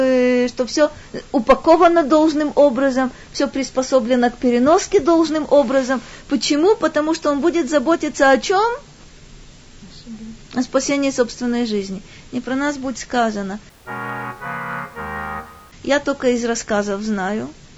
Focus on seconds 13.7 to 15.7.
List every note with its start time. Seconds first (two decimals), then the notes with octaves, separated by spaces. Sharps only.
13.86 B2 G#3 C#4 A#4
14.40 C#3 F3 A#3 B4
14.95 D#2 D#3 G#3 A#4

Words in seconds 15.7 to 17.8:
Я только из рассказов знаю,